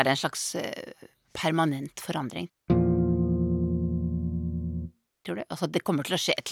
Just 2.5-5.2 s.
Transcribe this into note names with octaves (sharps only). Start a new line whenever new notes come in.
E2 A#2 F3